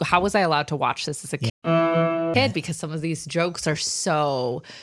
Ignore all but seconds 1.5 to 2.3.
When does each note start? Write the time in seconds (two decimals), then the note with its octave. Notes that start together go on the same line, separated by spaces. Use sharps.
1.65 E3